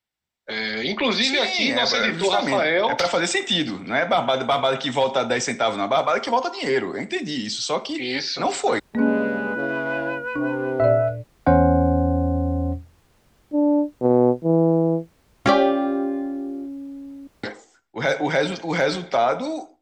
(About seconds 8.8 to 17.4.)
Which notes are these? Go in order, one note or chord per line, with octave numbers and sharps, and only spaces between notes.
G2 C#3 G#3 A#3 C#4 B4
C#3 E4
C3 D4
A#2 D5 E5
E2 C#4 C5 F#5
D4
B2
E3
C#4 F4 G4 D5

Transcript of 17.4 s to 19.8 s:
É. O, re, o, resu, o resultado.